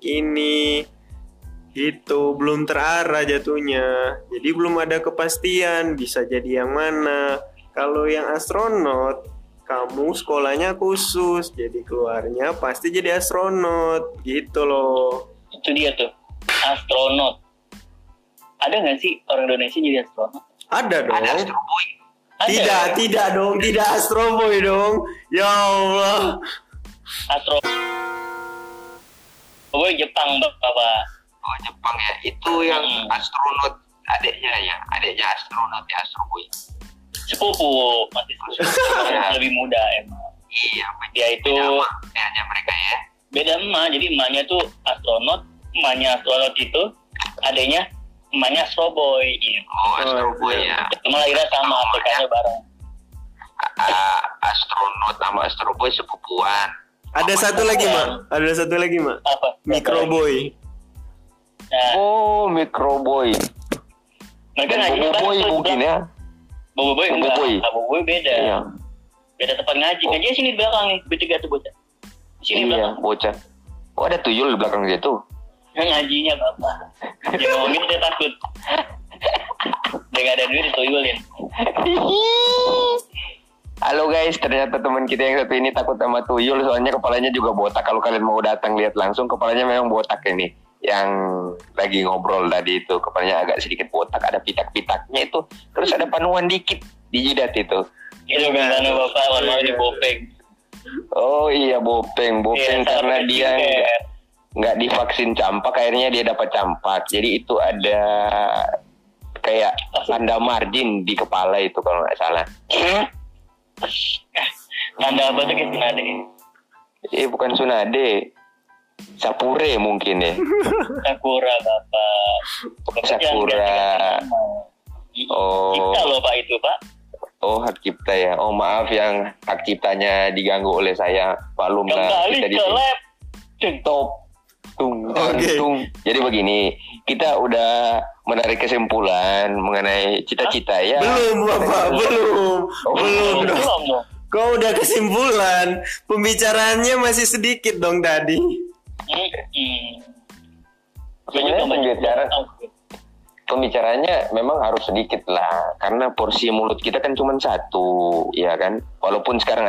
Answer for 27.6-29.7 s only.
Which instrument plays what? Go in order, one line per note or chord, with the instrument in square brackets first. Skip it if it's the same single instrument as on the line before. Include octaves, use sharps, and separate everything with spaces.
[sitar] B3 F4 A#4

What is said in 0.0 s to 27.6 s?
ini. Gitu, belum terarah jatuhnya. Jadi belum ada kepastian bisa jadi yang mana. Kalau yang astronot, kamu sekolahnya khusus, jadi keluarnya pasti jadi astronot. Gitu loh. itu dia tuh astronot ada nggak sih orang Indonesia jadi astronot Ada dong. Ada Astro Boy. ada Tidak, ya? tidak dong, tidak Astro Boy dong. Ya Allah. Astro